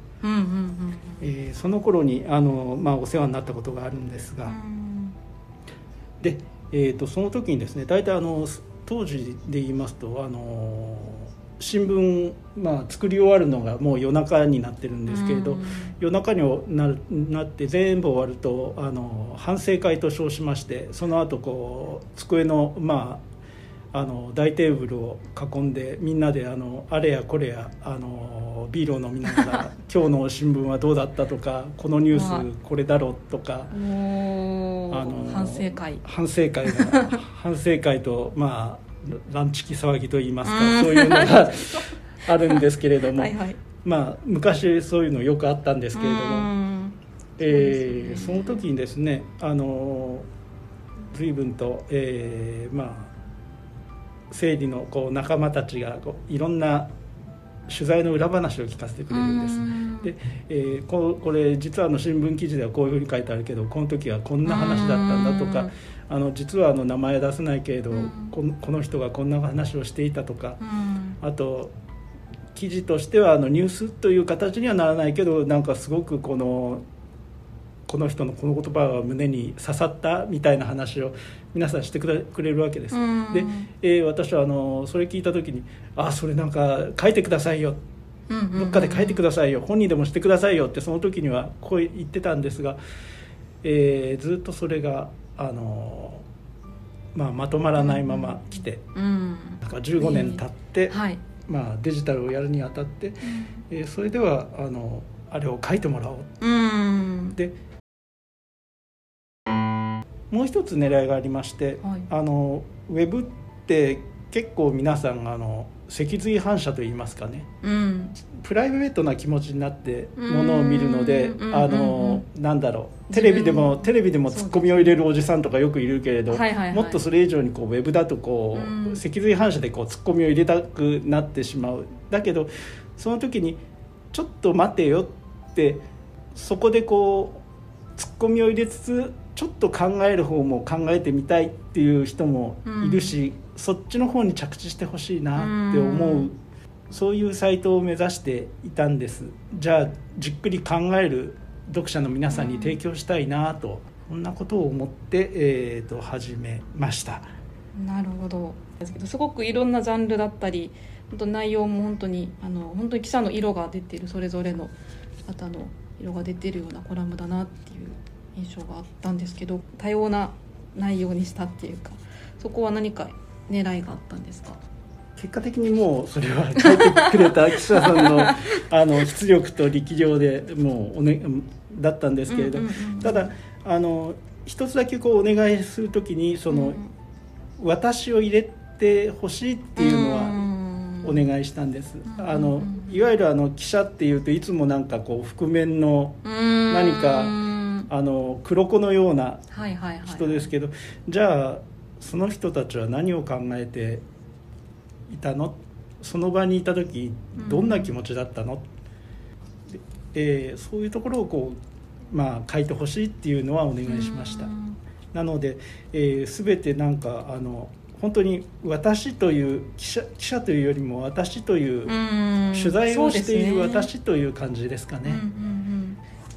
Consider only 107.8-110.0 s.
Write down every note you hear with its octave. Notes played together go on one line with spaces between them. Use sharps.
A2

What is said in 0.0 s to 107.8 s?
うんうんうん、えー、その頃にあの、まあ、お世話になったことがあるんですが、で、えーと、その時にですね大体あの当時で言いますとあの新聞、まあ、作り終わるのがもう夜中になってるんですけれど、夜中にななって全部終わるとあの反省会と称しましてその後こう机のまああの大テーブルを囲んでみんなであのあれやこれやあのビールを飲みながら 今日の新聞はどうだったとかこのニュースこれだろうとかあの反省会。反省会が反省会とまあランチキ騒ぎといいますかそういうのがあるんですけれどもはい、まあ昔そういうのよくあったんですけれども、うん。えーそね。の時にですねあの随分と、えーまあ整理のこう仲間たちがこういろんな取材の裏話を聞かせてくれるんです。うん。で、えーここれ実はあの新聞記事ではこういうふうに書いてあるけどこの時はこんな話だったんだとかうん。あの実はあの名前出せないけれど、うん。このこの人がこんな話をしていたとかうん。あと記事としてはあのニュースという形にはならないけどなんかすごくこのこの人のこの言葉が胸に刺さったみたいな話を皆さんしてくれるわけです。うん。で、えー私はあのそれ聞いた時に「あそれなんか書いてくださいよ」どっかで書いてくださいよ。本人でもしてくださいよってその時にはこう言ってたんですが、えーずっとそれがあの、まあ、まとまらないまま来て、うん。なんか15年経って、はい。まあ、デジタルをやるにあたって、えーそれではあのあれを書いてもらおう。うん。で